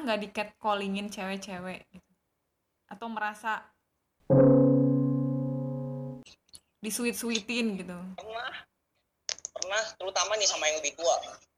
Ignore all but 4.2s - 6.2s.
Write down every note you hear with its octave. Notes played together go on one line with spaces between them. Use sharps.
C#3 B3 C5